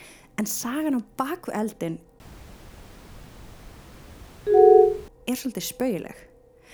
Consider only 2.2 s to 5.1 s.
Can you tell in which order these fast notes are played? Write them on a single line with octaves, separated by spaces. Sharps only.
G#4 F#4 F#5 A4